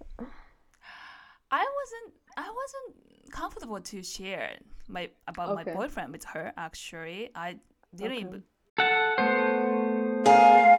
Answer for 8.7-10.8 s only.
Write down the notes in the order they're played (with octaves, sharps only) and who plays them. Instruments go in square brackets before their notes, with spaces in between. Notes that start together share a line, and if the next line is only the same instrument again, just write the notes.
[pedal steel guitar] A4 F#5 A5
A3 B3 C5
[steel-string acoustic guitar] G#4 A#4 [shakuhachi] F5